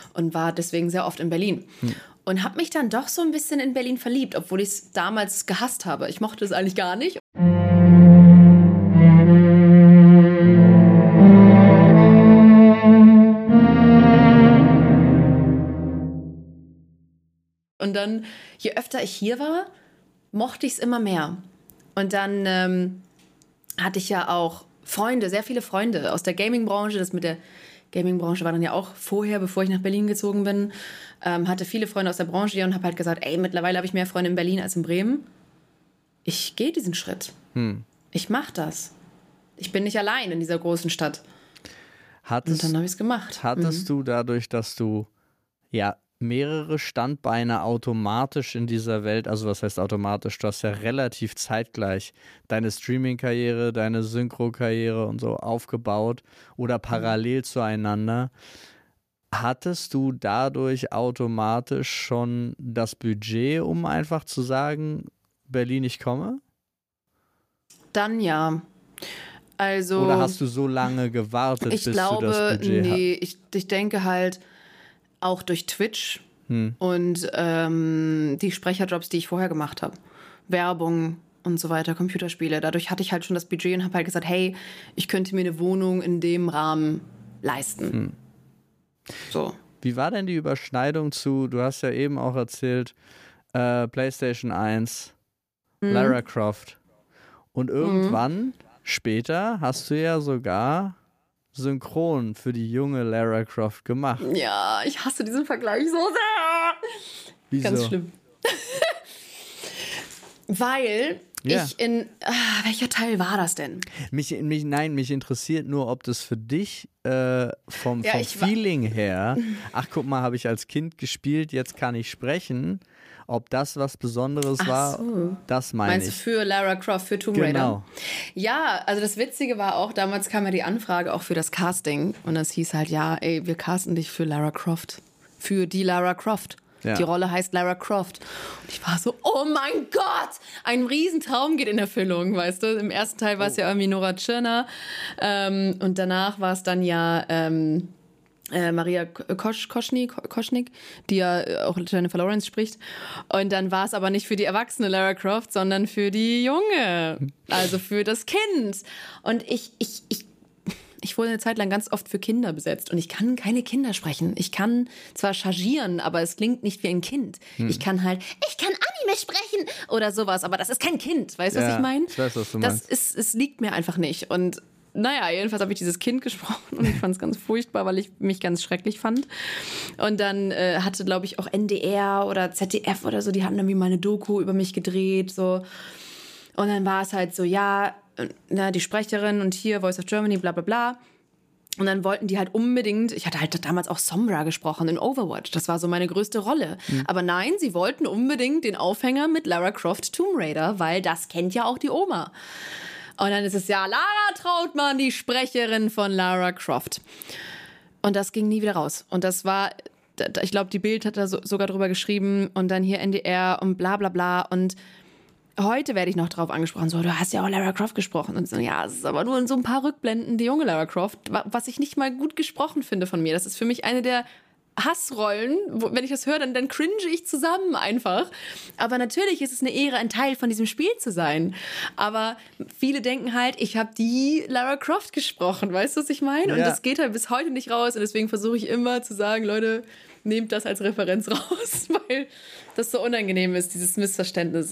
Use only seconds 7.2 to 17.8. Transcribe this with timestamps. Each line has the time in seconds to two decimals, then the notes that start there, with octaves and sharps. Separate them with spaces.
7.37 G2 E3 F3
8.90 E3
9.27 F3
10.43 A2 E3
11.19 G3
11.96 A3
13.48 E2 C3 D#3 A#3